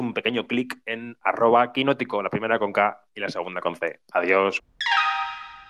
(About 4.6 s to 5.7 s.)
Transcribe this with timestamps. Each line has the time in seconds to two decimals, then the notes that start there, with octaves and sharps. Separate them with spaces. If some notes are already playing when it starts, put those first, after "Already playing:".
4.81 G#6
4.86 A#5
4.91 G5
4.97 D#6